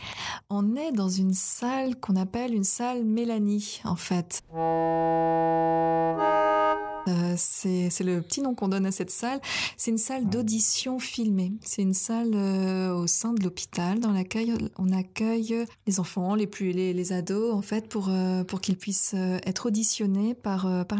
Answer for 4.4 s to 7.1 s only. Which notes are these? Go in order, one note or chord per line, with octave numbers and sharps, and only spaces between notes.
E3
D#4 G#4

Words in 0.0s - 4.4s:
On est dans une salle qu'on appelle une salle Mélanie, en fait.